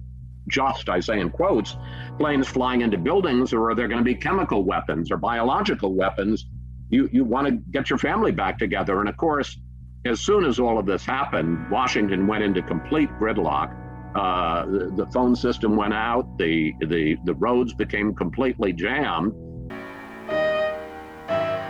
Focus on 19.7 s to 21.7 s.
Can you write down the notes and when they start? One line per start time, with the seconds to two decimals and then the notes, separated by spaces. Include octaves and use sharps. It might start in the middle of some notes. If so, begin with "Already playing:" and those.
Already playing: A1 A2 F#3 A3 C#4
20.29 D#2 D#3 G3 D#5
21.28 G#1 F#2 D#3 E5